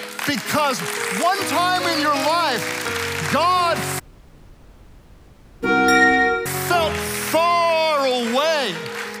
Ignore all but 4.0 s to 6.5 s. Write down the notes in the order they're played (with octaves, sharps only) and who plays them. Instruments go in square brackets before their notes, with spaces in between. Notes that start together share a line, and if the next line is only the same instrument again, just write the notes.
[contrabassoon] C2 [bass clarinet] F#4 [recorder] A#4
[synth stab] A#6